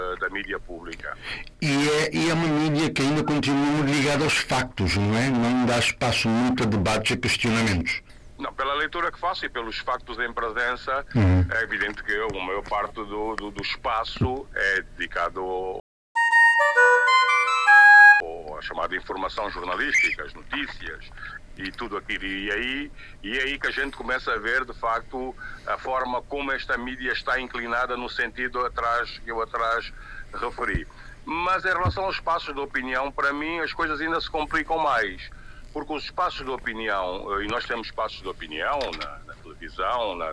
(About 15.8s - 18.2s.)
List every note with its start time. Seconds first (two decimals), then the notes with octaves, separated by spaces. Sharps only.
16.16 A#5
16.31 A#5
16.60 D5
16.76 B4
17.07 C6
17.28 D6
17.47 E6
17.67 G#5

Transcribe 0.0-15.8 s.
da mídia pública. E é, e é uma mídia que ainda continua ligada aos factos, não é? Não dá espaço muito a debates e questionamentos. Não, pela leitura que faço e pelos factos em presença, uhum. é evidente que a maior parte do, do, do espaço é dedicado